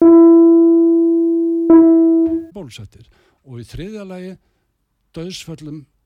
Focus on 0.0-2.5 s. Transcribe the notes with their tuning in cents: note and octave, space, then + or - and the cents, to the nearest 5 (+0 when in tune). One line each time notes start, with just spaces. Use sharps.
E4 +20
E4 -5